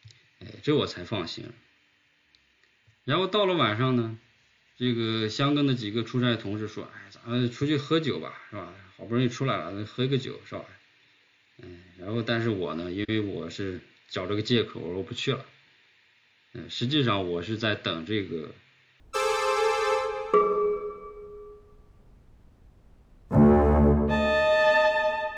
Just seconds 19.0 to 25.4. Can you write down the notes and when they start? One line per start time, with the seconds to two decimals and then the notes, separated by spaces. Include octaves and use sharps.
19.13 G#4 A4 C5 D6 E6
20.34 G#4
23.32 D2
24.10 D#5 A5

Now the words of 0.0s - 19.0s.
哎，这我才放心。然后到了晚上呢，这个香港的几个出差同事说，哎，咱们出去喝酒吧，是吧？好不容易出来了，喝个酒是吧？嗯，然后但是我呢，因为我是找这个借口，我说不去了。嗯，实际上我是在等这个